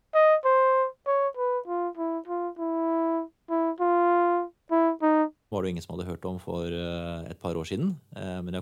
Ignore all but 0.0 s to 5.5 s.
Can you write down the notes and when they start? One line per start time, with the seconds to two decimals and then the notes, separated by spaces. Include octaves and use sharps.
0.14 D#5
0.45 C5
1.07 C#5
1.37 B4
1.67 F4
1.97 E4
2.28 F4
2.59 E4
3.50 E4
3.80 F4
4.71 E4
5.02 D#4